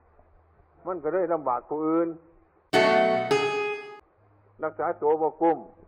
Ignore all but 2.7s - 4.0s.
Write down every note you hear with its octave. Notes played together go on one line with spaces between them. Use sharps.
B2 F#3 A3 F#4
G#4